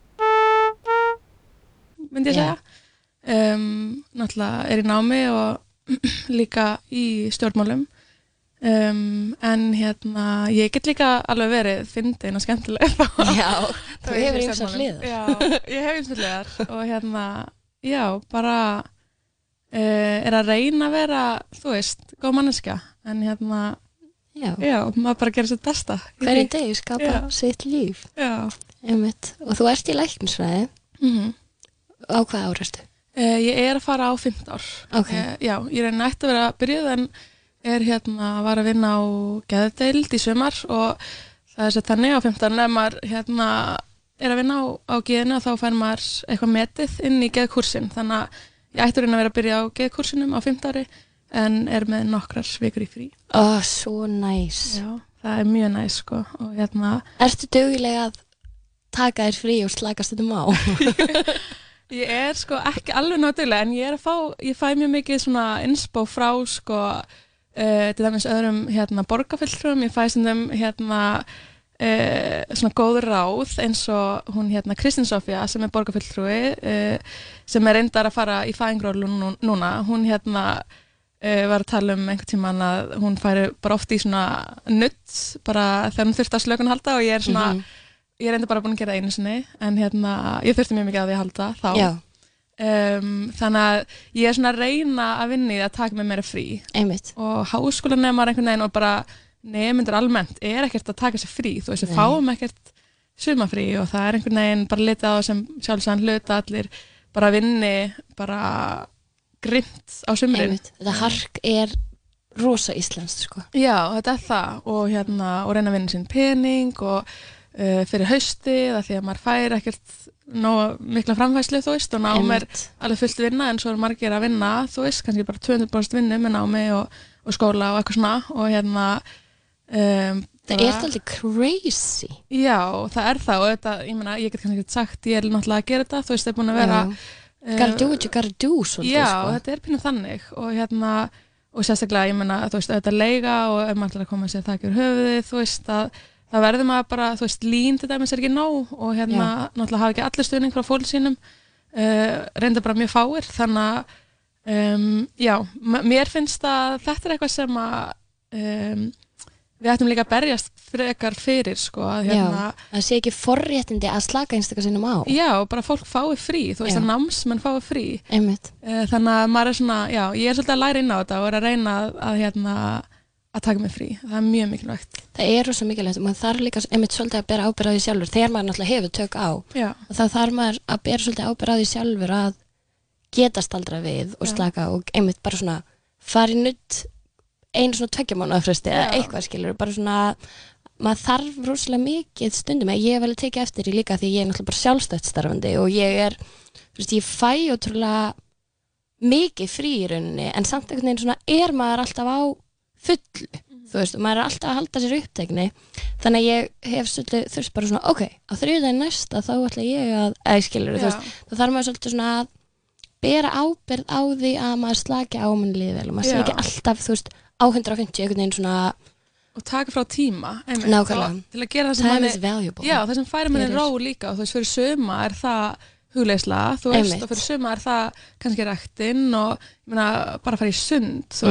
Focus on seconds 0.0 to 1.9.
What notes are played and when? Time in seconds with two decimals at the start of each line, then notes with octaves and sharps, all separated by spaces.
0.21 A4
0.88 A#4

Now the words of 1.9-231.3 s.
myndi ég segja, um, náttúrulega er í námi og líka í stjórnmálum, um, en hérna, ég get líka alveg verið fyndin og skemmtileg þá. Já, þú hefur ymsar stjórnmálum. hliðar. Já, ég hef ymsar hliðar og hérna, já, bara uh, er að reyna að vera, þú veist, góð manneskja, en hérna, Já, já, maður bara gerir sitt besta. hverjum degi skapar Já. sitt líf. Einmitt. Og þú ert í læknisfræði. Mm Á hvað árastu? Uh, ég er að fara á 15 ár. Ok. Eh, já, ég reyna eftir að vera byrjuð en er hérna, var að vinna á geðdeild í sumar og það er sér þannig á 15 ef maður hérna er að vinna á, á geðinu og þá fær maður eitthvað metið inn í geðkursin þannig að ég ætti að vera að byrja á geðkursinum á 15 ári en er með nokkrar vikur í frí. Ó, svo næs. Já, það er mjög næs sko og hérna Ertu duglega að taka þér frí og slakast þetta á? Ég er sko ekki alveg náttúrulega en ég er að fá, ég fæ mjög mikið svona inspo frá sko uh, til dæmis öðrum hérna borgarfylltrum, ég fæ sem þeim hérna uh, svona góð ráð eins og hún hérna Kristín Sofía sem er borgarfylltrúi uh, sem er reyndar að fara í fæðingrólu nú, núna, hún hérna var að tala um einhvern tímann að hún færi bara oft í svona nutt bara þegar hún þurfti að slökun halda og ég er svona Mhm. ég er enda bara búin að gera einu sinni en hérna, ég þurfti mjög mikið á því að halda þá. Já, um, þannig að ég er svona að reyna að því að taka með mér frí einmitt. og háskólanemar einhvern veginn og bara nefndur almennt er ekkert að taka sér frí þú veist, við fáum ekkert sumafrí og það er einhvern veginn bara litið á það sem sjálfsagn hluta allir bara vinni bara grimt á sumrin einmitt. Þetta hark er rosa íslenskt, sko. Já, þetta er það og, hérna, og reyna að vinna sín pening og uh, fyrir haustið að því að maður fær ekkert nóg mikla framfæslu þú veist og nám er alveg fullt vinna en svo er margir að vinna þú veist, kannski bara 200% vinnu með námi og, og skóla og eitthvað svona og hérna um, Það er alltaf crazy. Já, það er það og þetta, ég meina, ég get kannski ekki sagt ég er náttúrulega að gera þetta, þú veist, það er búin að vera Já. Gotta do what you gotta do, svolítið, Já, sko. þetta er pínu þannig og hérna, og sérstaklega, ég meina, þú veist, þetta leiga og ef maður ætlar að koma sér úr höfuðið, þú veist, að það verður maður bara, þú veist, lín til dæmis er ekki nóg og hérna, náttúrulega hafa ekki allir stuðning frá fólk sínum, uh, reynda bara mjög fáir, þannig að, um, já, mér finnst að þetta er eitthvað sem að um, við ættum líka að berjast frekar fyrir, sko, að hérna, Já, það sé ekki forréttindi að slaka einstakar sinnum á. já, bara fólk fái frí, þú veist, Já. að námsmenn fái frí, Einmitt. Eh, Þannig að maður er svona, já, ég er svolítið að læra inn á þetta og er að reyna að, að hérna, að taka mig frí. Það er mjög mikilvægt. Það er rosa mikilvægt og maður þarf líka einmitt svolítið að bera ábyrgð á því sjálfur þegar maður náttúrulega hefur tök á. Já, Og þá þarf maður að bera svolítið ábyrgð á því sjálfur að geta staldra við og Já. slaka og einmitt bara svona fara í nutt einu svona tveggja mánuða fresti eða eitthvað skilur, bara svona maður þarf rosalega mikið stundum ég hef vel tekið eftir því líka því ég er náttúrulega bara sjálfstætt starfandi og ég er veist, ég fæ ótrúlega mikið frí í rauninni en samt einhvern veginn svona er maður alltaf á fullu þú veist, og maður er alltaf að halda sér upptegni þannig að ég hef svolítið þurft bara svona, ok, á þriðudaginn næsta þá ætla ég að, eða skilur þú veist þá þarf maður svolítið svona að bera ábyrð á því að maður slaki á mann líði vel og maður ekki alltaf, þú veist, á 150 einhvern veginn svona, og taka frá tíma. Einmitt, Til að gera það sem manni, já, það sem færi manni ró líka og þú veist, fyrir suma er það hugleisla, þú veist, Einmitt. og fyrir suma er það kannski ræktinn og ég meina, bara fara í sund, þú